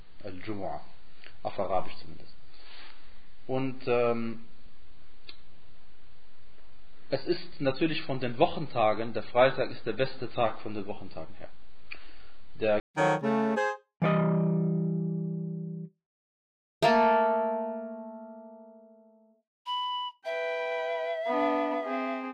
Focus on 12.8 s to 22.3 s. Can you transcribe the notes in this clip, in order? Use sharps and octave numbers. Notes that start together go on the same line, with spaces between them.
D#3 F3 F#3 A4 C#5
C#3 A3
G#4 C5
E3 G3 D5 D#5
A3 A#3 A5
B5
B4 E5 G5
B3 D4
C4 G#4